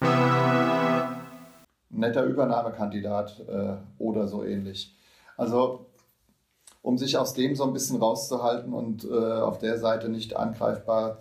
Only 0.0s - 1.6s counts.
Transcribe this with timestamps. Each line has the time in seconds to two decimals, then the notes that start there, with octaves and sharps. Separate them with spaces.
0.02 C3 E3 B3 E5